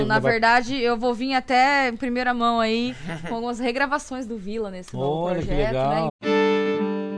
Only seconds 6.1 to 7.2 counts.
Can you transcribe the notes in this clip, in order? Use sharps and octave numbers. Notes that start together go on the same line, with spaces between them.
G3 D4 A4
G3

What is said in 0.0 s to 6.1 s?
na vai- verdade, eu vou vir até em primeira mão aí com algumas regravações do Vila nesse novo Olha, projeto, né?